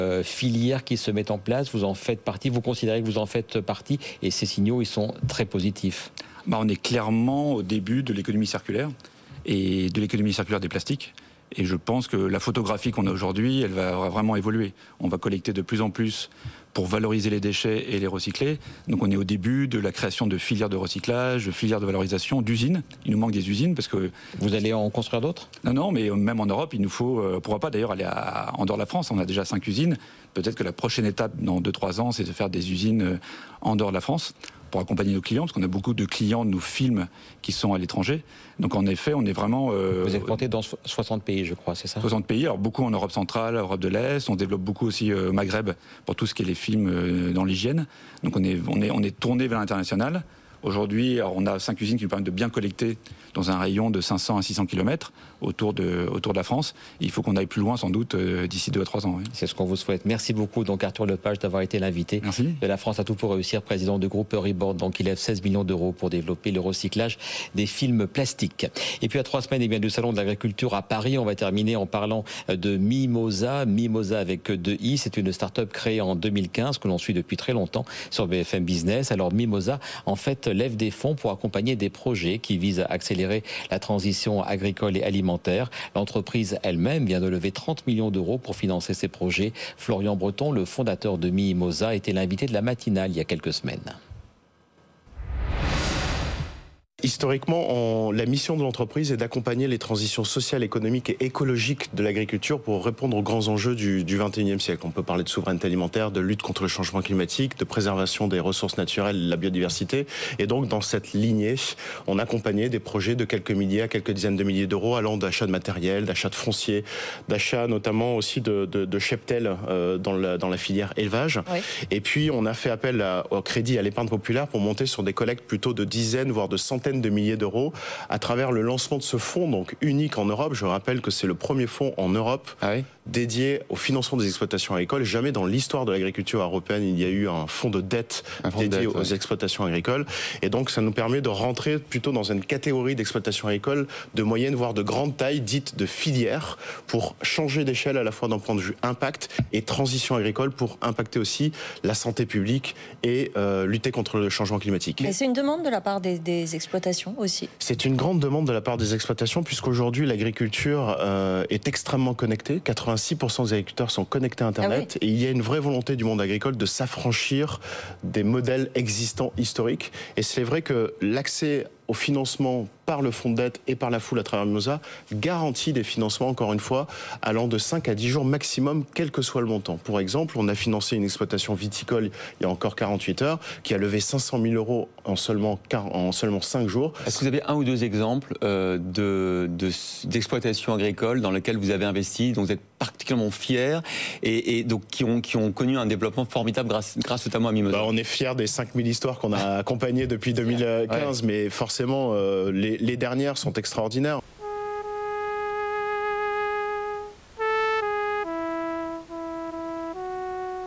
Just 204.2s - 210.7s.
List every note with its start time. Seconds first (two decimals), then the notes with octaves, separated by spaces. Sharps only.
204.41 G#4
204.84 G#4
207.40 A4
207.82 G#4
208.25 E4
209.10 E4
209.52 E4
209.94 F#4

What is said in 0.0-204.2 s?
filière qui se met en place. Vous en faites partie, vous considérez que vous en faites partie et ces signaux ils sont très positifs bah, on est clairement au début de l'économie circulaire et de l'économie circulaire des plastiques. Et je pense que la photographie qu'on a aujourd'hui, elle va vraiment évoluer. On va collecter de plus en plus pour valoriser les déchets et les recycler. Donc on est au début de la création de filières de recyclage, de filières de valorisation, d'usines. Il nous manque des usines parce que... Vous allez en construire d'autres? Non, non, mais même en Europe, il nous faut... Euh, pourquoi pas d'ailleurs aller à, en dehors de la France On a déjà cinq usines. Peut-être que la prochaine étape dans 2-3 ans, c'est de faire des usines euh, en dehors de la France pour accompagner nos clients, parce qu'on a beaucoup de clients de nos films qui sont à l'étranger. Donc en effet, on est vraiment... Euh, Vous êtes planté dans 60 pays, je crois, c'est ça? 60 pays, alors beaucoup en Europe centrale, Europe de l'Est, on développe beaucoup aussi euh, Maghreb pour tout ce qui est les films euh, dans l'hygiène. Donc on est, on, est, on est tourné vers l'international. Aujourd'hui, on a cinq usines qui nous permettent de bien collecter dans un rayon de 500 à 600 km autour de, autour de la France. il faut qu'on aille plus loin, sans doute, euh, d'ici deux à trois ans. Oui. C'est ce qu'on vous souhaite. Merci beaucoup, donc Arthur Lepage, d'avoir été l'invité de la France à tout pour réussir, président du groupe Reboard. Donc, il lève 16 millions d'euros pour développer le recyclage des films plastiques. Et puis, à trois semaines, eh bien, du Salon de l'agriculture à Paris, on va terminer en parlant de Mimosa. Mimosa avec deux i. C'est une start-up créée en 2015 que l'on suit depuis très longtemps sur BFM Business. Alors, Mimosa, en fait, lève des fonds pour accompagner des projets qui visent à accélérer la transition agricole et alimentaire. L'entreprise elle-même vient de lever 30 millions d'euros pour financer ces projets. Florian Breton, le fondateur de Mimosa, était l'invité de la matinale il y a quelques semaines. Historiquement, la mission de l'entreprise est d'accompagner les transitions sociales, économiques et écologiques de l'agriculture pour répondre aux grands enjeux du, du 21e siècle. On peut parler de souveraineté alimentaire, de lutte contre le changement climatique, de préservation des ressources naturelles, de la biodiversité. Et donc, dans cette lignée, on accompagnait des projets de quelques milliers à quelques dizaines de milliers d'euros allant d'achat de matériel, d'achat de foncier, d'achat notamment aussi de, de, de cheptel euh, dans, la, dans la filière élevage. Oui. Et puis, on a fait appel à, au crédit à l'épargne populaire pour monter sur des collectes plutôt de dizaines, voire de centaines de milliers d'euros à travers le lancement de ce fonds donc unique en Europe. Je rappelle que c'est le premier fonds en Europe ah oui. dédié au financement des exploitations agricoles. Jamais dans l'histoire de l'agriculture européenne il y a eu un fonds de dette fonds dédié de dette, aux ouais. exploitations agricoles. Et donc ça nous permet de rentrer plutôt dans une catégorie d'exploitation agricole de moyenne voire de grande taille, dite de filière, pour changer d'échelle à la fois d'un point de vue impact et transition agricole pour impacter aussi la santé publique et euh, lutter contre le changement climatique. Mais c'est une demande de la part des, des exploitations aussi C'est une grande demande de la part des exploitations puisqu'aujourd'hui l'agriculture euh, est extrêmement connectée. 86% des agriculteurs sont connectés à Internet ah oui. et il y a une vraie volonté du monde agricole de s'affranchir des modèles existants historiques. Et c'est vrai que l'accès au financement par le fonds de dette et par la foule à travers Mimosa garantit des financements, encore une fois, allant de 5 à 10 jours maximum, quel que soit le montant. Pour exemple, on a financé une exploitation viticole il y a encore 48 heures qui a levé 500 000 euros en seulement, en seulement 5 jours. Est-ce que vous avez un ou deux exemples euh, d'exploitation de, agricole dans lesquelles vous avez investi, dont vous êtes particulièrement fiers et, donc qui ont, qui ont connu un développement formidable grâce, grâce notamment à Mimosa. Bah, on est fiers des 5000 histoires qu'on a accompagnées depuis 2015, mais forcément, les, les, dernières sont extraordinaires.